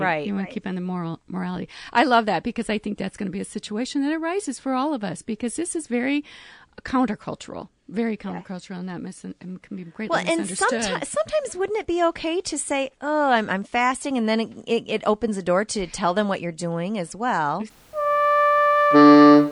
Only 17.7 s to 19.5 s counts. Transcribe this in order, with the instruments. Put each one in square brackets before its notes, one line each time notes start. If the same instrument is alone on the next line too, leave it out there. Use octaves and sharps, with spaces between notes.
[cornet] D5
[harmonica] D3